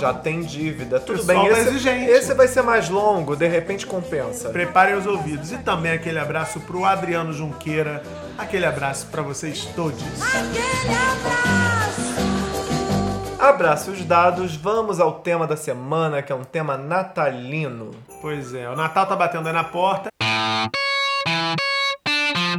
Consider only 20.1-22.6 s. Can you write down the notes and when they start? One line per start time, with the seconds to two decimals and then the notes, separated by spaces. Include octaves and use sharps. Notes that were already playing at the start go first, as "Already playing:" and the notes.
20.21 A2
20.74 C#5
21.26 E3
21.58 C#5
22.07 D4
22.35 F3